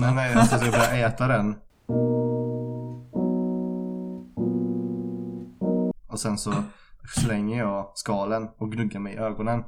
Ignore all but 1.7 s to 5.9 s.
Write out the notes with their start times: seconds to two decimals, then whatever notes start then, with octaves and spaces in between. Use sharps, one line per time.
1.89 B2 A#3 D#4 A#4
3.13 F#3 B3 D#4
4.37 A#2 F#3 B3
5.61 F#3 B3 D#4 A#4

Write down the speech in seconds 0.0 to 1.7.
Nej, nej, alltså, så jag börjar äta den.